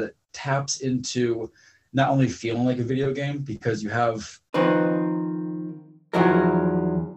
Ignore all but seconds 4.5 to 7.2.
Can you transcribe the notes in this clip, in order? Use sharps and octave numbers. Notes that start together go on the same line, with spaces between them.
D#3 F3 C4 D#4 B4
E2 D#3 F3 F#3 E4 A#4